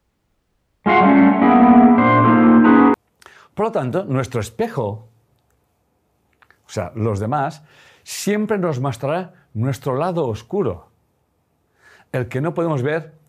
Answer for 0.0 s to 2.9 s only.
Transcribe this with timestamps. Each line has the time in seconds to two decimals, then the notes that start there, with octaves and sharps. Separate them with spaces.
0.86 G#3 F4 F#4 F5 F#5
1.01 G3 A3 C#4
1.42 A#3 B3 E4 G#4
1.98 A#2 D4 C5
2.24 A#3 D#4 F4 A4 C5
2.64 C#4 F#4 G#4 B4 A#5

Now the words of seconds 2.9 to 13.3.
Por lo tanto, nuestro espejo, o sea, los demás, siempre nos mostrará nuestro lado oscuro, el que no podemos ver